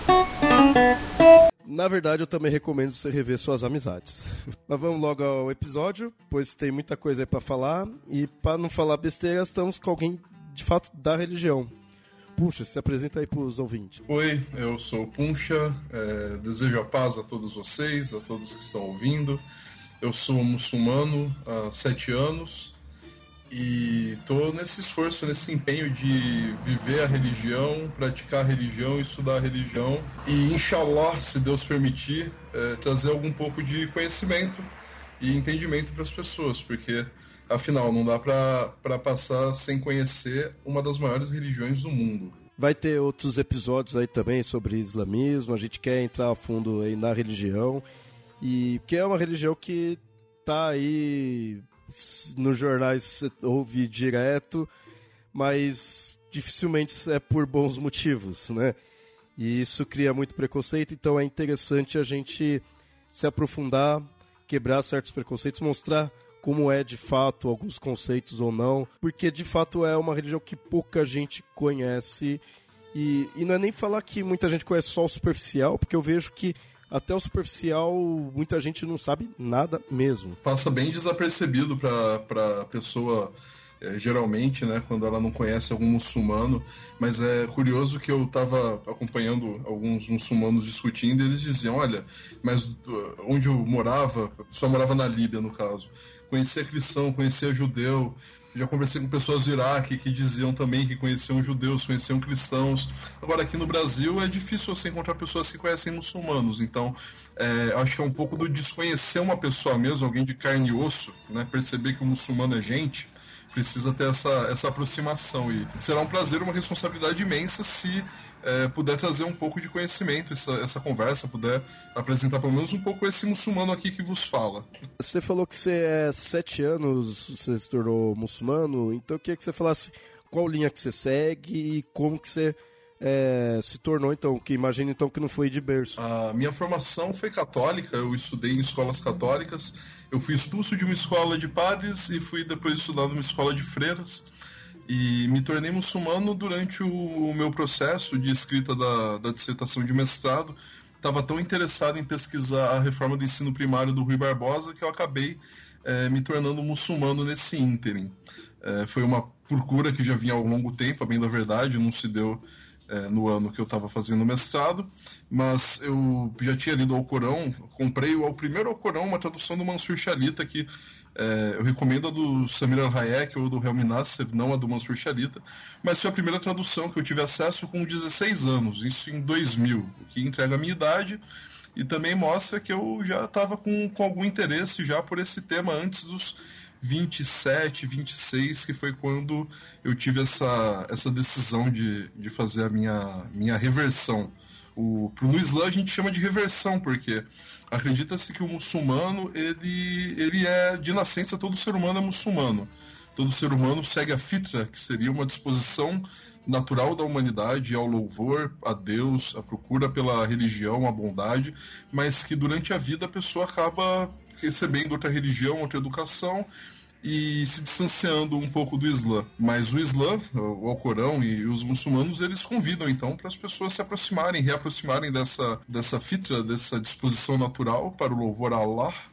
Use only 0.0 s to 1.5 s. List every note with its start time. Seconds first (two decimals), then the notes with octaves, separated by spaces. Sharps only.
0.09 F#4
0.42 D4
0.50 B3
0.58 C#4
0.75 B3
1.20 E4